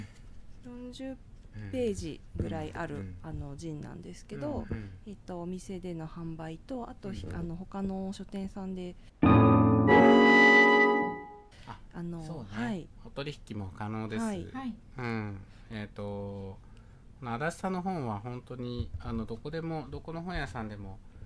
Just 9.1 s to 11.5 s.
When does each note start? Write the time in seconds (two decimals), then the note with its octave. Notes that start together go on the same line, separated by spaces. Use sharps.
9.23 F2 A2 C#4 D4 D#6
9.89 F#3 A#3 C#4 G#4 B5